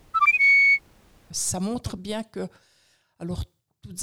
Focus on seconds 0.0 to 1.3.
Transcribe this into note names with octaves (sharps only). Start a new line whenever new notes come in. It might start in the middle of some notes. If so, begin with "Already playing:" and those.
E6
D6
D7
D#7
C#7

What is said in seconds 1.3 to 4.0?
ça montre bien que alors toutes